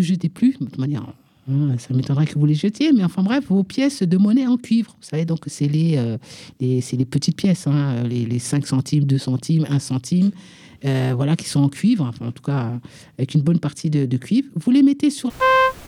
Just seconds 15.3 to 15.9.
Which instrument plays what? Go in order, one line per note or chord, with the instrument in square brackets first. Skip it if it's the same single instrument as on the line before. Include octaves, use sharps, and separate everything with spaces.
[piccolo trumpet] C5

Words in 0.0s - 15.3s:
jetez plus, de toute manière, hein, ça m'étonnerait que vous les jetiez, mais enfin bref, vos pièces de monnaie en cuivre. Vous savez, donc c'est les, euh, les, petites pièces, hein, les, les 5 centimes, 2 centimes, 1 centime. euh, voilà, qui sont en cuivre, enfin, en tout cas avec une bonne partie de, de cuivre. Vous les mettez sur